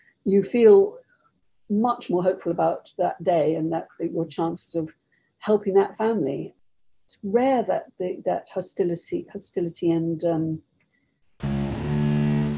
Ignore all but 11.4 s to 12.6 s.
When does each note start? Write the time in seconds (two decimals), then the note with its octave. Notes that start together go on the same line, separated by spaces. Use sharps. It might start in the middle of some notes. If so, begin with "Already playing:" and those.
11.43 C#2
11.71 D1
11.83 D2